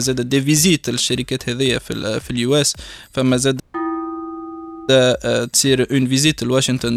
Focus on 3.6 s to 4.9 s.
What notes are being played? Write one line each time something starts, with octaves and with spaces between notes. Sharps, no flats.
E4 F4 G5 D#6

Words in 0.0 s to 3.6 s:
زاد des visites للشركات هذيا في في ال US. فما زاد